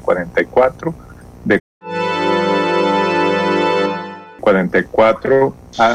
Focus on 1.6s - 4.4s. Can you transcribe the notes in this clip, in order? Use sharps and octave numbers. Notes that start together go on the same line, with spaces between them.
G2 F3 A4 B4 A5